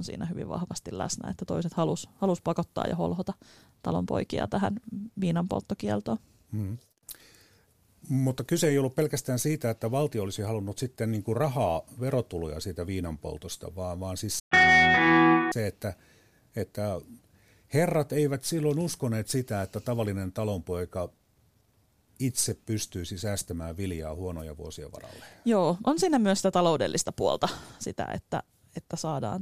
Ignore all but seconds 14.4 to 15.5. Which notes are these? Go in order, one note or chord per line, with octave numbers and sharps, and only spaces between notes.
E2 F#4
E3 B3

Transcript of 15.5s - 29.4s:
se, että, että herrat eivät silloin uskoneet sitä, että tavallinen talonpoika itse pystyisi säästämään viljaa huonoja vuosia varalle. Joo, on siinä myös sitä taloudellista puolta, sitä, että, että saadaan